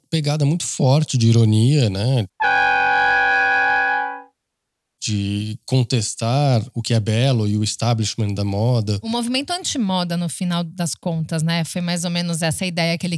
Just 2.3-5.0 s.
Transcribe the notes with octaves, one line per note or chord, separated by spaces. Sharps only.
C#4 B4 G5 G#5